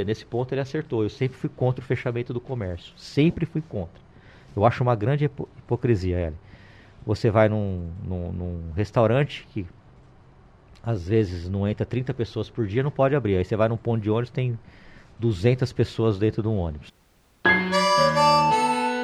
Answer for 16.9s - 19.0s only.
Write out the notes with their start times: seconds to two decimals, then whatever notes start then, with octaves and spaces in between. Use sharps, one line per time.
17.46 F#3 G#6 C7
17.72 D5 B5
17.98 D#2 C#5
18.15 D5 A5
18.51 B3 A4